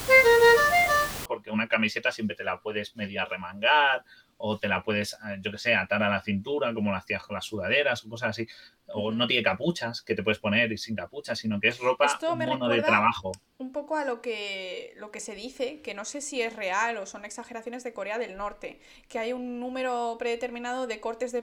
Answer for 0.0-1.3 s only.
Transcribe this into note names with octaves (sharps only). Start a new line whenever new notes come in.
C5
A#4
A#4
D5
F5
D5